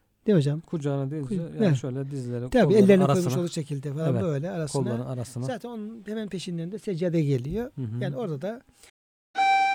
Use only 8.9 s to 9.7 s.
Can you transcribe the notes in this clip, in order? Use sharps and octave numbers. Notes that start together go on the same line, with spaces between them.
G5